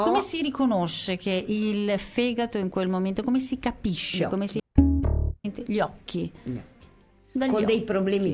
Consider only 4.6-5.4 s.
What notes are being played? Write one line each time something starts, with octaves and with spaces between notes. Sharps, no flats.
D#2 C#4
D1